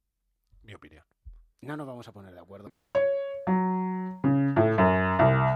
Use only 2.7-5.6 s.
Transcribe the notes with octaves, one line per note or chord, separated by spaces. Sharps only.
C#5
F#3
C#3
A2
F#2
C2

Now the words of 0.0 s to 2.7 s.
Mi opinión. No nos vamos a poner de acuerdo.